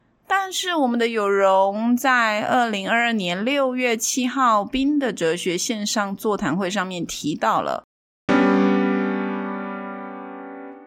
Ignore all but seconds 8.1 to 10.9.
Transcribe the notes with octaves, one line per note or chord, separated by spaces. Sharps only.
G3 B3 C#4 D4